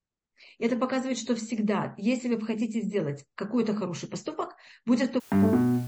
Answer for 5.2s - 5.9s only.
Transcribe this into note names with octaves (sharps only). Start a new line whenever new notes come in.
G2
A3
B2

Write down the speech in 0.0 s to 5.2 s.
И это показывает, что всегда, если вы хотите сделать какой-то хороший поступок, будет кто